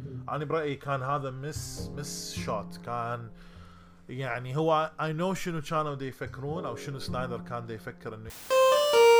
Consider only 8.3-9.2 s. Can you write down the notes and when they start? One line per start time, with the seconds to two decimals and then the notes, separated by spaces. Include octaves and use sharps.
8.51 C5
8.72 D5
8.93 A#4